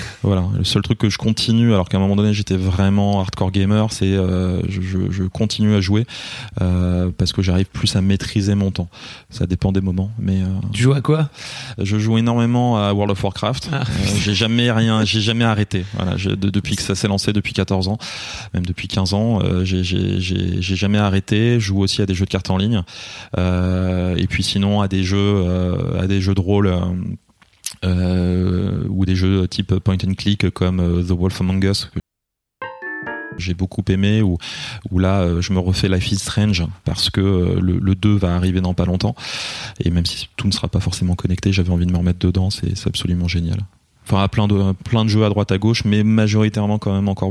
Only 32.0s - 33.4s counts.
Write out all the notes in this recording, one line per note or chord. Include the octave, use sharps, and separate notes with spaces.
C5 A5 A#5
D#4 F#4 A6
A#3 D4 E4 A4 A#4 G#6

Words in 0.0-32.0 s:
Voilà. Le seul truc que je continue, alors qu'à un moment donné, j'étais vraiment hardcore gamer, c'est je, je, continue à jouer parce que j'arrive plus à maîtriser mon temps. Ça dépend des moments, mais. Euh, tu joues à quoi? Je joue énormément à World of Warcraft. Ah. Euh, j'ai jamais rien, j'ai jamais arrêté. Voilà, depuis que ça s'est lancé, depuis 14 ans, même depuis 15 ans, euh, j'ai jamais arrêté. Je joue aussi à des jeux de cartes en ligne, et puis sinon à des jeux, à des jeux de rôle euh, ou des jeux type point and click comme euh, The Wolf Among Us que